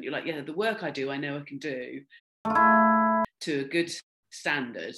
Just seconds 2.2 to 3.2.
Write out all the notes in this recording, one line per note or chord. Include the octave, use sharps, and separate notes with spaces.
A3
F4
E4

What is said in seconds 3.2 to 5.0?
to a good standard.